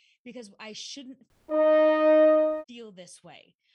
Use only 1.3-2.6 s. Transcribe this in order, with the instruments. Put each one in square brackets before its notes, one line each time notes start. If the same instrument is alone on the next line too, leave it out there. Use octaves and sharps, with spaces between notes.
[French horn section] D#4 [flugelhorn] D#5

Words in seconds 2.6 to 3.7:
feel this way.